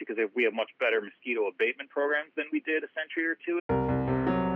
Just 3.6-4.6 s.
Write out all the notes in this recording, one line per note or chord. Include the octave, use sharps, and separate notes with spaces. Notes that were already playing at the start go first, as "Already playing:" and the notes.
C2 A#4
C2
C3
F#3